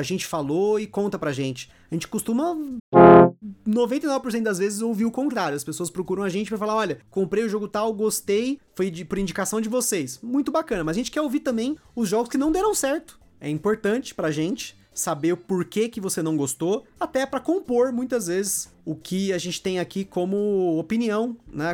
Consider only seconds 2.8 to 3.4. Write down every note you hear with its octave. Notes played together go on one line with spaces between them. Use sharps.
C3 F3 G#3 F4 G#4